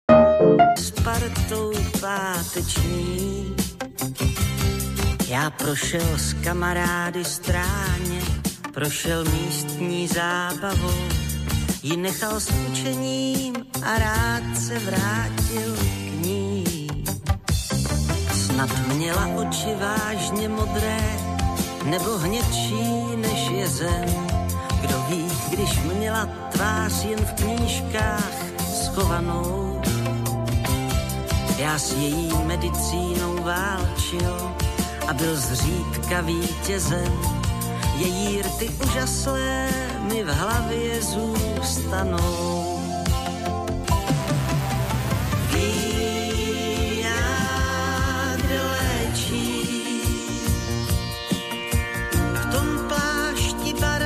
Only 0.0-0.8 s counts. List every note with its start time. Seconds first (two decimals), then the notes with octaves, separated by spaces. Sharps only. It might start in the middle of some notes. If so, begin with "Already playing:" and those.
0.09 D#2 D#5
0.39 D3 F3 A3
0.59 F5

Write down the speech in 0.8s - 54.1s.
s partou páteční. Já prošel s kamarády stráně, prošel místní zábavou, ji nechal s učením a rád se vrátil k ní. Snad měla oči vážně modré, nebo hnědší než je zem. Kdo ví, když měla tvář jen v knížkách schovanou. Já s její medicínou válčil a byl zřídka vítězem. Její rty úžaslé mi v hlavě zůstanou.